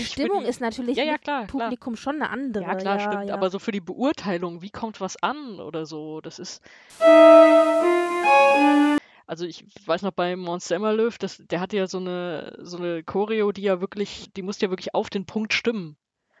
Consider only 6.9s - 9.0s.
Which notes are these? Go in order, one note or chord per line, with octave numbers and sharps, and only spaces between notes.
D#4 E5
F4
C#5 G#5
D4